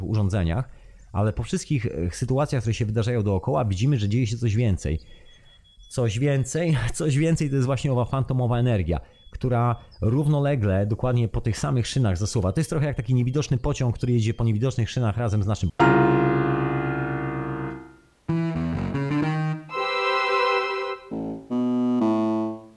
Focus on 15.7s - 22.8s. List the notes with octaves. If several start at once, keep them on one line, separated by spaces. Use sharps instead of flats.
C2 C#3 F4 A#5 F6
E3
E2
F#1
C#3
D3
D#3
G4 B4 C5 C6 E6
A1
B2
A2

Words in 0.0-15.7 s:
urządzeniach, ale po wszystkich e, sytuacjach, które się wydarzają dookoła, widzimy, że dzieje się coś więcej. Coś więcej, coś więcej to jest właśnie owa fantomowa energia która równolegle, dokładnie po tych samych szynach zasuwa. To jest trochę jak taki niewidoczny pociąg, który jedzie po niewidocznych szynach razem z naszym